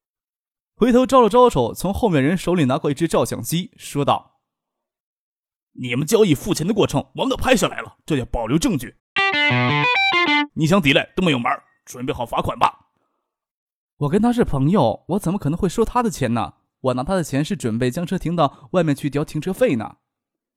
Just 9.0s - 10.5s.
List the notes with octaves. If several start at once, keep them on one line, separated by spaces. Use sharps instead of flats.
G4
D4
B2
D3
B4
G5
F4
D4